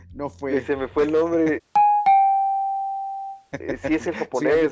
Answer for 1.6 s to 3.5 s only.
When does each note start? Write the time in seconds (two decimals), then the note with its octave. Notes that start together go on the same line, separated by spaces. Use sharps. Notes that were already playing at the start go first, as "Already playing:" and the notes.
1.75 G#5
2.06 G5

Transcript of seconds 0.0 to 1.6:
No fue. Se me fue el nombre.